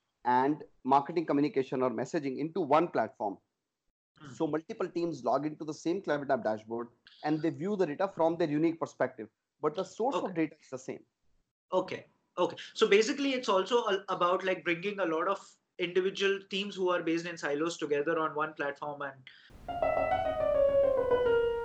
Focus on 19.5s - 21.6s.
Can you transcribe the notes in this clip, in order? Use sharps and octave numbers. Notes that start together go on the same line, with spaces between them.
F5
E5
E5
F#5
D#5
D5
C#5
C#5
C5
B4
B4
A#4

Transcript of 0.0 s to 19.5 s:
and marketing communication or messaging into one platform so multiple teams log into the same Clevertap dashboard and they view the data from their unique perspective, but the source okay. of data is the same. Okay. Okay, so basically, it's also about like bringing a lot of individual teams who are based in silos together on one platform and